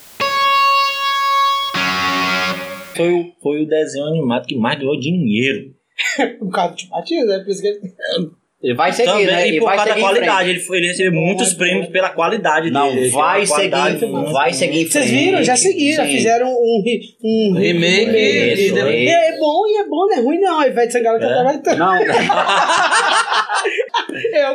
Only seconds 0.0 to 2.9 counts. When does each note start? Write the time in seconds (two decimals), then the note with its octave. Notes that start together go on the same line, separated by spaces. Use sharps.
0.21 C#5
1.75 F#3 C#4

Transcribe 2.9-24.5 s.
foi o, foi o desenho animado que mais ganhou dinheiro. Por causa de batismo, né? Por isso que ele... Ele vai seguir, Também, né? e Ele por vai causa da qualidade. Ele, foi, ele recebeu muitos prêmios pela qualidade Não, dele. vai qualidade seguir, muito- vai seguir. Vocês viram? Já seguiram, já Sim. fizeram um, um Remake, remake. e E é bom, e é bom, não é ruim não. A Ivete Sangalo tá É? trabalhando. Não, Eu